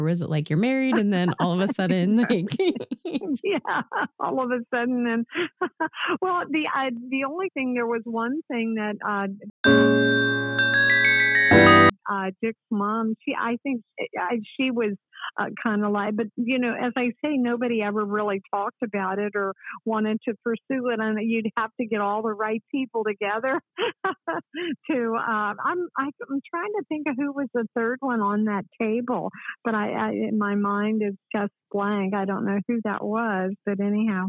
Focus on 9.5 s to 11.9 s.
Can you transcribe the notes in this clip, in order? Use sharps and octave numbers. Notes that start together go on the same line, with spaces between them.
A#2 G#3 C#4 G6
G6
G#6
B6
C#7
B6
A#6
G2 E3 G3 B3 E4 G#6
D#6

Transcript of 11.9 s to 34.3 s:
uh dick's mom she i think she, she was uh, kind of like. But you know, as I say, nobody ever really talked about it or wanted to pursue it, and you'd have to get all the right people together to. Uh, I'm I, am trying to think of who was the third one on that table, but I, I my mind is just blank. I don't know who that was, but anyhow.